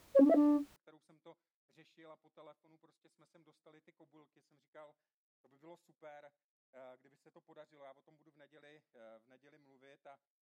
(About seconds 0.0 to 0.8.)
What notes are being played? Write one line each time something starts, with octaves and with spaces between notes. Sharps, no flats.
C#5
C#4
D4
E5
D4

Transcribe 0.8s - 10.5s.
kterou jsem to řešil a po telefonu prostě jsme sem dostali ty kobylky. Jsem říkal, to by bylo super, eh, kdyby se to podařilo. Já o tom budu v neděli, eh, v neděli mluvit a